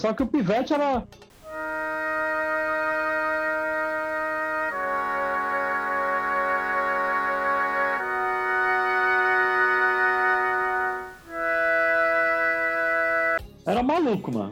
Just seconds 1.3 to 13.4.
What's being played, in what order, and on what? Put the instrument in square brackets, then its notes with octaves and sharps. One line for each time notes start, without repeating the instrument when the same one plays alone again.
[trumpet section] D#4 A#4 D#5
G#3 C#4 F#4 A#4 C#5
B3 F#4 A#4 D#5 F#5
E4 B4 E5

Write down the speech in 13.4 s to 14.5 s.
era maluco, mano.